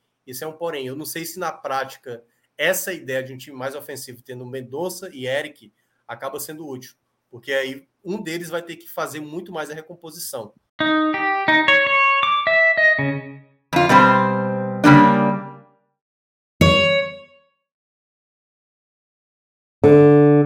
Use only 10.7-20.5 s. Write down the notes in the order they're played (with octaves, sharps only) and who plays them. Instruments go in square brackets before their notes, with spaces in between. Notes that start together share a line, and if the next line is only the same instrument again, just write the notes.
[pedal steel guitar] D#4
G4
D#4
C#5
C#5
D6
E5
D#5
C#3
[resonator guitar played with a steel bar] F2 F4
B2 G3 C4 C5
C#3 G3 A#3 D4
[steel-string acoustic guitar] C#5
[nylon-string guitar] D3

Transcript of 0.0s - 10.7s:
isso é um porém. Eu não sei se na prática essa ideia de um time mais ofensivo tendo Medoça e Eric acaba sendo útil, porque aí um deles vai ter que fazer muito mais a recomposição